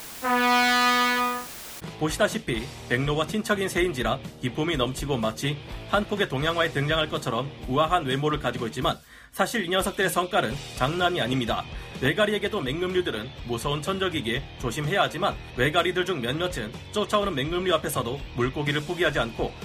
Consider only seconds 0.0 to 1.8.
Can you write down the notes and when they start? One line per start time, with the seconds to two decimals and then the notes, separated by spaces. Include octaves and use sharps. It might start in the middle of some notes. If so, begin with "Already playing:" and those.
0.24 B3